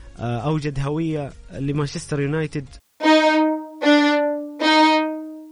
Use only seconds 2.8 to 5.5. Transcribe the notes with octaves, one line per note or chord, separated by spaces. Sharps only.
D#4
D4
D#4